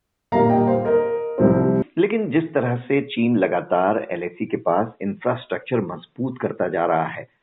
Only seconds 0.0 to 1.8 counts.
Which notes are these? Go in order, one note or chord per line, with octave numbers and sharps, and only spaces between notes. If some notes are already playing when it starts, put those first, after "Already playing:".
A#2 G3 A#3 F5 A#5
D#5 G5
C5 F5
A#4 D#5
C2 C3 F3 C4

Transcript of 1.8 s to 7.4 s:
लेकिन जिस तरह से चीन लगातार एलएसी के पास इंफ्रास्ट्रक्चर मज़बूत करता जा रहा है